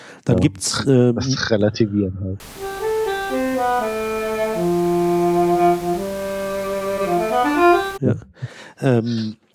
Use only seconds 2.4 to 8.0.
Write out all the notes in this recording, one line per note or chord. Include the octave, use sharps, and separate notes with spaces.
G4
A4
G4
C4
B3
A3
F3
F3
F3
G3
G3
F3
A3
B3
D4
F4
G4